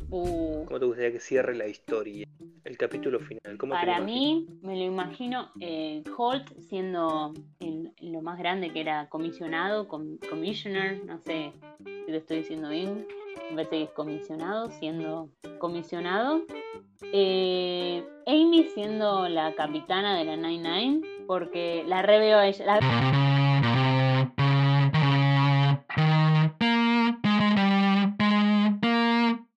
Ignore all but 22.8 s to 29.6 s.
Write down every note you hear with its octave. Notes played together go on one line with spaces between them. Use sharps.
C3
A#2
C3
C#3
A#2
C3
C#3
D#3
C#3
D#3
A#3
G#3
G#3
G3
G#3
A#3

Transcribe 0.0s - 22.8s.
Uh, ¿Cómo te gustaría que cierre la historia? El capítulo final. ¿Cómo te Para mí, me lo imagino eh, Holt siendo el- lo más grande que era comisionado, com- commissioner, no sé si lo estoy diciendo bien, me parece que es comisionado, siendo comisionado. Eh, Amy siendo la capitana de la Nine Nine, porque la reveo a ella, la